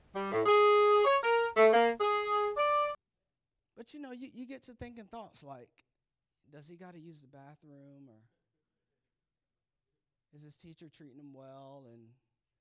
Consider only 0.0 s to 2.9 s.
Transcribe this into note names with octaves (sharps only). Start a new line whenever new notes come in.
G3
A2
G#4
C#5
A#4
A3
A#3
G#4
D5